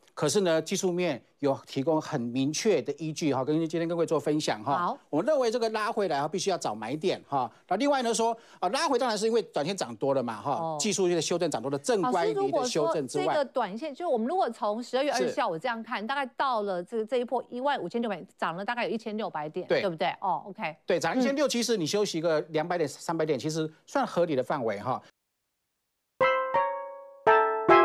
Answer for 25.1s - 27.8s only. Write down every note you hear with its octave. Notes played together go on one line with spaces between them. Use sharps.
C5 B5 C6 E6
C#5 A#5
A4 E5 G5 A5 A#5
F4 G4 E5 G#5 C6